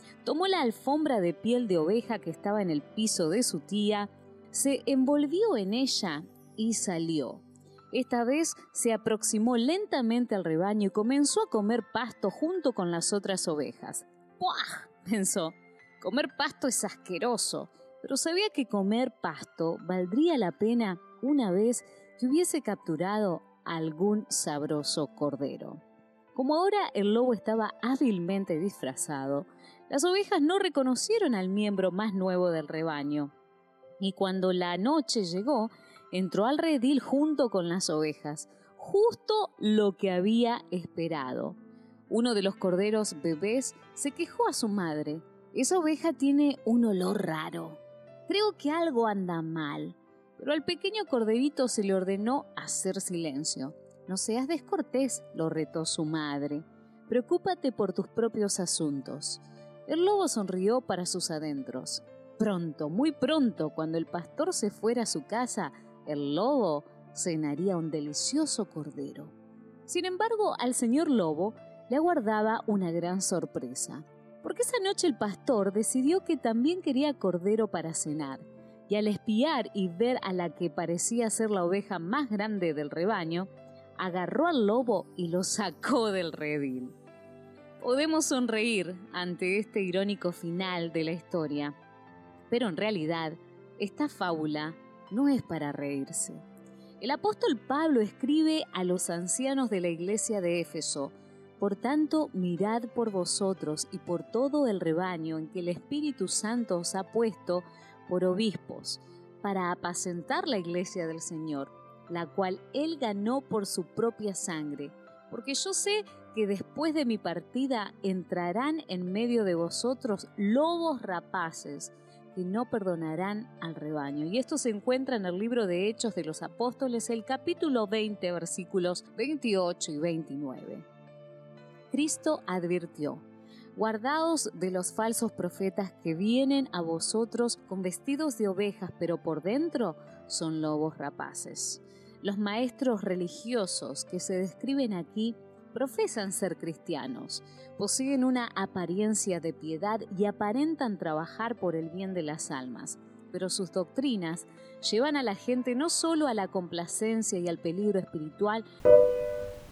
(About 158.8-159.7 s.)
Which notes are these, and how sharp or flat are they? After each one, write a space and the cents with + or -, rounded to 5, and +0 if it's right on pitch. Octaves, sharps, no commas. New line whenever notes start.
B4 +0 D5 +20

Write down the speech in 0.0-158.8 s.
Tomó la alfombra de piel de oveja que estaba en el piso de su tía, se envolvió en ella y salió. Esta vez se aproximó lentamente al rebaño y comenzó a comer pasto junto con las otras ovejas. ¡Puah! pensó, comer pasto es asqueroso, pero sabía que comer pasto valdría la pena una vez que hubiese capturado algún sabroso cordero. Como ahora el lobo estaba hábilmente disfrazado, las ovejas no reconocieron al miembro más nuevo del rebaño. Y cuando la noche llegó, entró al redil junto con las ovejas, justo lo que había esperado. Uno de los corderos bebés se quejó a su madre. Esa oveja tiene un olor raro. Creo que algo anda mal. Pero al pequeño corderito se le ordenó hacer silencio. No seas descortés, lo retó su madre. Preocúpate por tus propios asuntos. El lobo sonrió para sus adentros. Pronto, muy pronto, cuando el pastor se fuera a su casa, el lobo cenaría un delicioso cordero. Sin embargo, al señor lobo le aguardaba una gran sorpresa, porque esa noche el pastor decidió que también quería cordero para cenar, y al espiar y ver a la que parecía ser la oveja más grande del rebaño, agarró al lobo y lo sacó del redil. Podemos sonreír ante este irónico final de la historia, pero en realidad esta fábula no es para reírse. El apóstol Pablo escribe a los ancianos de la iglesia de Éfeso, por tanto, mirad por vosotros y por todo el rebaño en que el Espíritu Santo os ha puesto por obispos, para apacentar la iglesia del Señor, la cual Él ganó por su propia sangre. porque yo sé que después de mi partida entrarán en medio de vosotros lobos rapaces que no perdonarán al rebaño. Y esto se encuentra en el libro de Hechos de los Apóstoles, el capítulo 20, versículos 28 y 29. Cristo advirtió, Guardaos de los falsos profetas que vienen a vosotros con vestidos de ovejas, pero por dentro son lobos rapaces. Los maestros religiosos que se describen aquí profesan ser cristianos, poseen una apariencia de piedad y aparentan trabajar por el bien de las almas, pero sus doctrinas llevan a la gente no solo a la complacencia y al peligro espiritual,